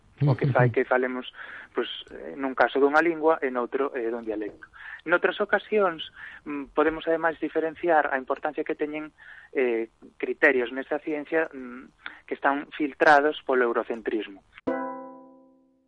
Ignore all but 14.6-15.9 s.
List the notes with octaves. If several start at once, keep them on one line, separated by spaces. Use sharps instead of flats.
C4 E4 B4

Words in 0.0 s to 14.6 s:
o que fai que falemos pois, nun caso dunha lingua e noutro eh, dun dialecto. Noutras ocasións mm, podemos ademais diferenciar a importancia que teñen eh, criterios nesta ciencia mm, que están filtrados polo eurocentrismo.